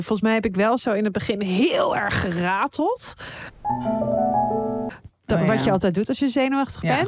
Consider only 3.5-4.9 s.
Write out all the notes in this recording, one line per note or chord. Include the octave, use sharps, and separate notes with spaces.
G#5
B2 A5
A3 E5
B2 D5
E5
A3 F#5
B2 G#5
A3 A4
B2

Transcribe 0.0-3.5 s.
En volgens mij heb ik wel zo in het begin heel erg gerateld.